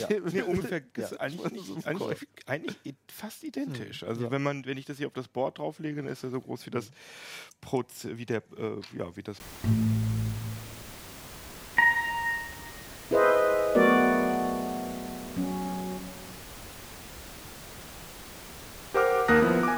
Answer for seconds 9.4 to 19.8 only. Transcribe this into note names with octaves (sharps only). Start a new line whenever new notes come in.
A1
A#5
E4 G#4 B4 C5 D#5 E5
F#3 A3 B3 F#4 A#4 D5
F#3 C#4
G4 A#4 C5 F#5 D6 F6
D#2 A#3 A#4 D#6 F#6 A#6
F3 B3 E4
G#5 D6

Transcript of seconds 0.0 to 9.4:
dem. Nee, ungefähr ist Ja. eigentlich, So eigentlich, eigentlich i- fast identisch. Also wenn man, wenn ich das hier auf das Board drauflege, dann ist er so groß wie das Proz wie der, äh, ja, wie das.